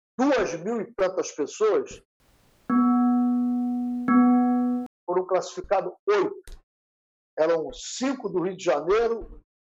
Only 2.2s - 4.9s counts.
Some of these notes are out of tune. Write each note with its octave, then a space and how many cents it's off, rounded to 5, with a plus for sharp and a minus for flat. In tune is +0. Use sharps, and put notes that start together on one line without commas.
B3 -10
B3 +0